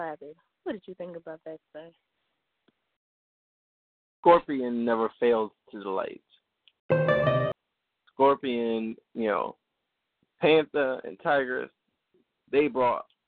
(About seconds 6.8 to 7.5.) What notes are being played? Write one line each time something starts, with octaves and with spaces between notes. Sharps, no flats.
D#3 C5
D2 D5
C3 D#5